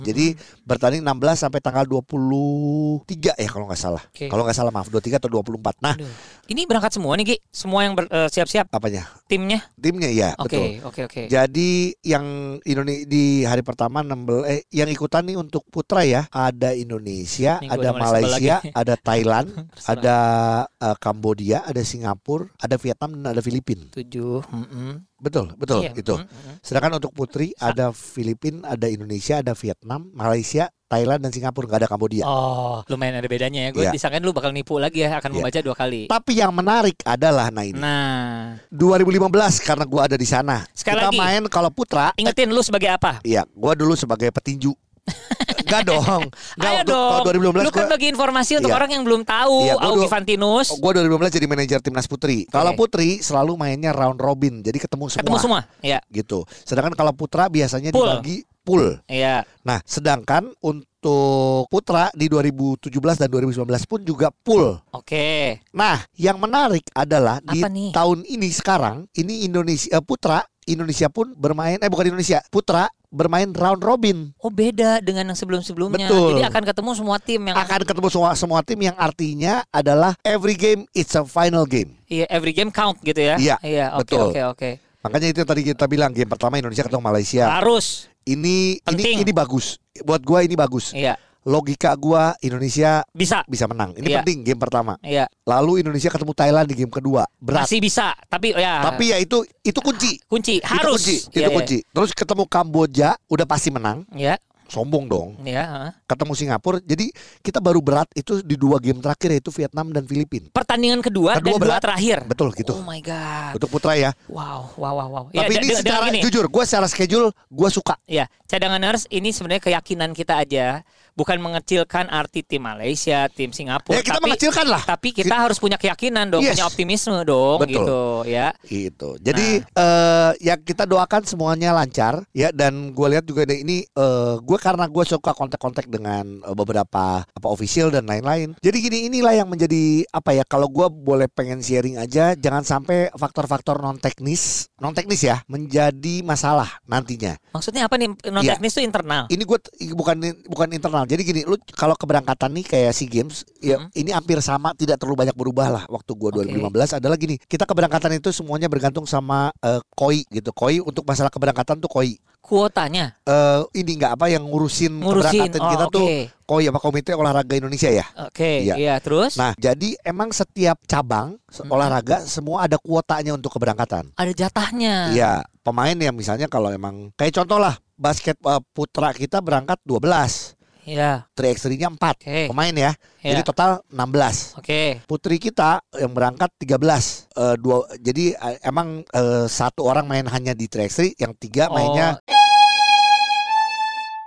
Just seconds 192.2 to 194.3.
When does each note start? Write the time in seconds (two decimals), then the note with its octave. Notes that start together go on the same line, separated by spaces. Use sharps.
192.31 G#5
193.48 A5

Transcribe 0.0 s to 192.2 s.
Jadi bertanding 16 sampai tanggal 23 ya kalau nggak salah. Oke. Kalau nggak salah maaf 23 atau 24. Nah, Aduh. Ini berangkat semua nih Ki. Semua yang eh, siap-siap apanya? timnya. Timnya ya, Oke, betul. oke, oke. Jadi yang Indonesia di hari pertama 16 eh yang ikutan nih untuk putra ya, ada Indonesia, gua ada Malaysia, ada Thailand, ada eh, Kambodia, ada Singapura, ada Vietnam dan ada Filipina. Tujuh. Betul, betul Iya, itu. mm, mm. Sedangkan untuk putri ada Filipina, ada Indonesia, ada Vietnam, Malaysia, Thailand dan Singapura nggak ada Kambodia. Oh, lumayan ada bedanya ya. Gue Iya. disangkain lu bakal nipu lagi ya, akan Iya. membaca dua kali. Tapi yang menarik adalah nah ini Nah, 2015 karena gua ada di sana. Sekali Kita lagi. main kalau putra, eh, ingetin lu sebagai apa? iya, gua dulu sebagai petinju. Enggak dong. Enggak Ayo dong. Kalau 2015 lu kan gua, bagi informasi untuk Iya. orang yang belum tahu. Iya, gua Augie Fantinus. gua 2015 jadi manajer timnas putri. Kalau putri selalu mainnya round robin, jadi ketemu semua. Ketemu semua. Iya. Gitu. Sedangkan kalau putra biasanya Pool. dibagi pool. Iya. Nah, sedangkan untuk putra di 2017 dan 2019 pun juga pool. Oke. Nah, yang menarik adalah di Apa nih? tahun ini sekarang ini Indonesia eh, putra Indonesia pun bermain eh bukan Indonesia putra bermain round robin Oh beda dengan yang sebelum-sebelumnya. Betul. Jadi akan ketemu semua tim yang akan ketemu semua semua tim yang artinya adalah every game it's a final game. Iya, every game count gitu ya. Iya, Iya, oke betul. oke oke. Makanya itu tadi kita bilang game pertama Indonesia ketemu Malaysia. Harus. Ini Penting. ini ini bagus. Buat gua ini bagus. Iya. Logika gua Indonesia Bisa. bisa menang. Ini Iya. penting game pertama. Iya. Lalu Indonesia ketemu Thailand di game kedua. Berat. Masih bisa, tapi ya Tapi ya itu itu kunci. kunci Itu harus. kunci, Iya, itu kunci. Terus ketemu Kamboja udah pasti menang, Iya. Sombong dong. Iya, heeh. Ketemu Singapura, jadi kita baru berat itu di dua game terakhir yaitu Vietnam dan Filipina. Pertandingan kedua, Kedua dan dua berat. terakhir. Betul gitu. Oh my god. Untuk putra ya. Wow, wow, wow, wow. Ya, Tapi de- ini secara gini. jujur, gue secara schedule gue suka. Ya, cadanganers ini sebenarnya keyakinan kita aja, bukan mengecilkan arti tim Malaysia, tim Singapura. Ya kita tapi, mengecilkan lah. Tapi kita harus punya keyakinan dong, Yes. punya optimisme dong, Betul. gitu ya. Gitu. Jadi Nah. eh ya kita doakan semuanya lancar ya dan gue lihat juga deh ini eh gue karena gue suka kontak-kontak dengan eh, beberapa apa official dan lain-lain. Jadi gini inilah yang menjadi apa ya kalau gue boleh pengen sharing aja jangan sampai faktor-faktor non teknis non teknis ya menjadi masalah nantinya. Maksudnya apa nih non Iya. teknis itu internal? Ini gue bukan bukan internal. Jadi gini, lu kalau keberangkatan nih kayak SEA Games, ya Hmm. ini hampir sama, tidak terlalu banyak berubah lah. Waktu gue 2015 adalah gini, kita keberangkatan itu semuanya bergantung sama eh, koi gitu. Koi untuk masalah keberangkatan tuh koi. Kuotanya. Eh ini nggak apa yang ngurusin, Ngurusin. keberangkatan Oh, kita tuh oke. koi apa Komite Olahraga Indonesia ya. Oke, Iya. iya. terus Nah, jadi emang setiap cabang Hmm. olahraga semua ada kuotanya untuk keberangkatan. ada jatahnya. Iya, pemain yang misalnya kalau emang kayak contoh lah basket eh, putra kita berangkat 12. Iya. 3x3-nya 4 Oke. pemain ya. Jadi Iya. total 16. Oke. Putri kita yang berangkat 13. Eh, dua jadi eh, emang eh, satu orang main hanya di 3x3, yang tiga mainnya